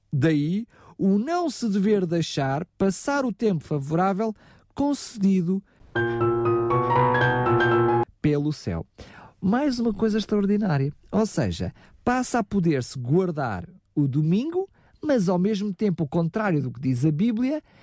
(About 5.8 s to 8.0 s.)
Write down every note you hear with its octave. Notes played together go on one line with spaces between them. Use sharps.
A#2 G6
A#2 E6
A#2 D#6
B2 C#6
A#5
B2 B5
G#6
B2 G6
A#2 E6
G6
A#2 E6
G#5